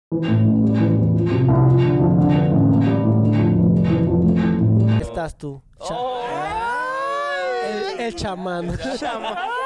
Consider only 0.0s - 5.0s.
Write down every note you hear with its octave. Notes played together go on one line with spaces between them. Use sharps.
E3
A2
A1
G3
E3
E2
F3
C3
C2
F3
D3
F2
D3
G2
A1
A#3
G3
A2
D3
F2
F1
G3
E3
F2
A3
E3
A2
G3